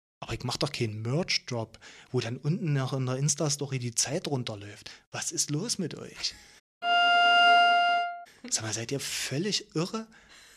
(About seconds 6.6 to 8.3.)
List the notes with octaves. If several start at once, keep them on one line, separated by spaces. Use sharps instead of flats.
F5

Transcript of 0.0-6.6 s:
Aber ich mach doch keinen Merch-Drop, wo dann unten noch in der Insta-Story die Zeit runterläuft. Was ist los mit euch?